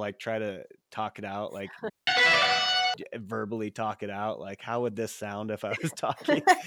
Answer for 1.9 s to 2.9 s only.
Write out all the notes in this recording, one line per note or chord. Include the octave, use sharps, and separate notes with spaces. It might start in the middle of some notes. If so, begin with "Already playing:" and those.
F#5
B4
E5
D5
F#5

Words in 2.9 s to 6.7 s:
verbally talk it out like how would this sound if I was talking?